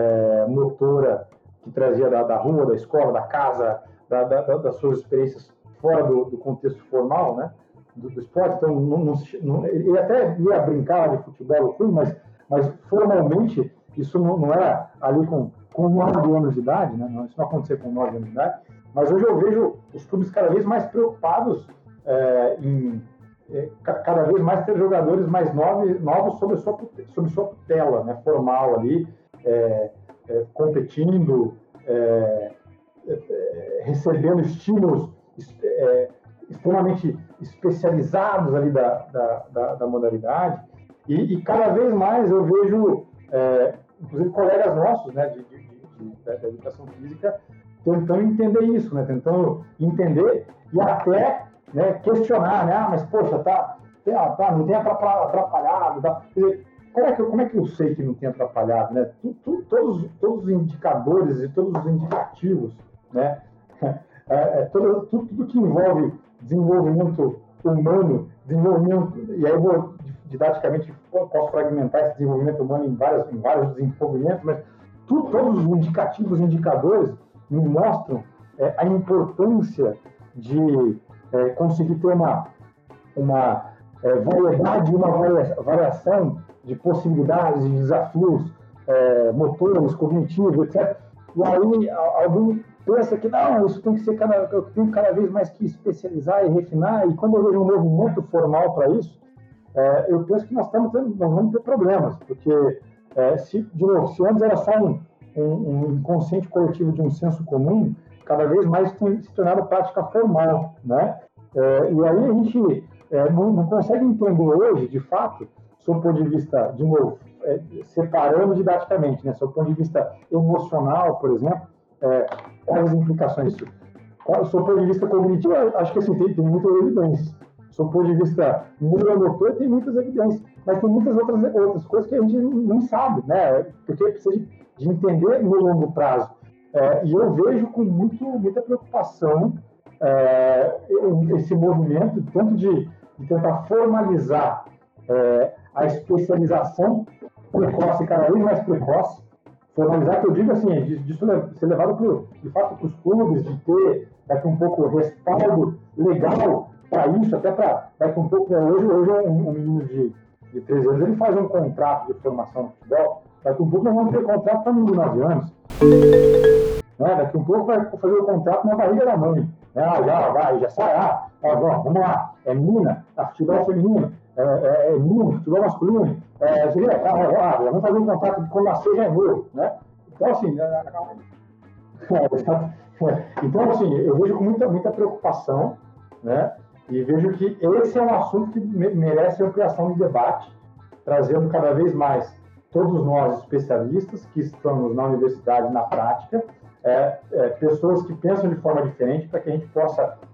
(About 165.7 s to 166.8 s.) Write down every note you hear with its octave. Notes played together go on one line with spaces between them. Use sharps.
D3 B3 D4 A4
B4
A4
B4
A4
B4
A4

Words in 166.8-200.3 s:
né? daqui um pouco vai fazer o contrato na barriga da mãe, ah, já vai, já sai, ah, ah vamos lá, é mina, a futebol feminino, é, é, é menino, futebol masculino, é, seria, tá, ah, vamos fazer um contrato de quando nascer já é meu, né? Então, assim, é, é, então, assim, eu vejo com muita, muita preocupação, né? E vejo que esse é um assunto que merece ampliação de debate, trazendo cada vez mais todos nós especialistas que estamos na universidade na prática, é, é, pessoas que pensam de forma diferente para que a gente possa